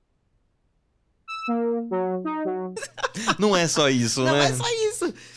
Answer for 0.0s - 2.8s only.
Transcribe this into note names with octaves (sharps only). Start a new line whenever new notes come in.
E6
A#3
F#3
D#4
F#3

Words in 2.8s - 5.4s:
Não é só isso, Não né? é só isso.